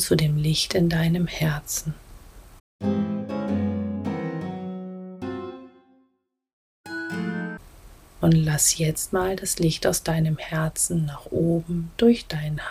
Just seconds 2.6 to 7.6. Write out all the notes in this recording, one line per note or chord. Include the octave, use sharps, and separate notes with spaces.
A2 E3 G#3 C4 G4
D3 G#3 C#4 E4 C5 C#5
F#2 G#3 B3 C#4 F4
D#3 E3 C4 A#4 F#5
F#3
C4 F4 F#4
E4 G#5 F#6
F3 G#3 A3
D#4 A4 G6